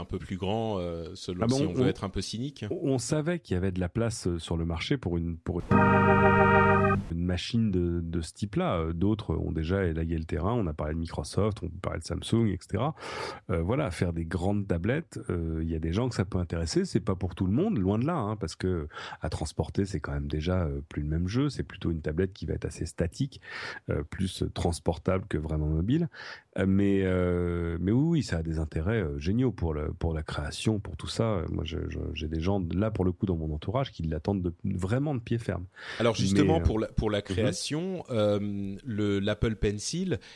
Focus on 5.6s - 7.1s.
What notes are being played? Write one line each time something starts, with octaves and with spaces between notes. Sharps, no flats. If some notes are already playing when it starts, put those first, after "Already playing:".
D2 G2 B2 G4 A#4 D#5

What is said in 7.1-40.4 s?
une machine de, de ce type-là. D'autres ont déjà élayé le terrain. On a parlé de Microsoft, on parlait de Samsung, etc. Euh, voilà, faire des grandes tablettes, il y a des gens que ça peut intéresser. C'est pas pour tout le monde, loin de là, hein, parce que à transporter, c'est quand même déjà plus le même jeu. C'est plutôt une tablette qui va être assez statique, euh, plus transportable que vraiment mobile. Euh, mais euh, mais oui, oui, ça a des intérêts géniaux pour le pour la création, pour tout ça. Moi, j'ai des gens là pour le coup dans mon entourage qui l'attendent de, vraiment de pied ferme. Alors justement Mais, pour la pour la création, euh, le l'Apple Pencil,